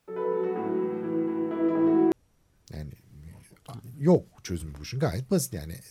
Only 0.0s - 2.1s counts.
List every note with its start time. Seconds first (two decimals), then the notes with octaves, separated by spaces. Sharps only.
0.08 F#3 A4
0.16 B4
0.25 A4
0.32 F#3
0.43 F#4
0.55 A2
0.79 E3
1.03 E3
1.27 E3
1.51 E3 E4
1.69 E4
1.75 A2
1.87 F#4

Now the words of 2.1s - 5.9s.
Yani yok çözümü bu işin gayet basit yani.